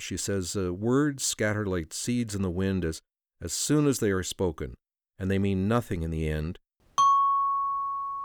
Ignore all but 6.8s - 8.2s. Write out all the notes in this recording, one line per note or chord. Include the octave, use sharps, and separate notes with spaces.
C#6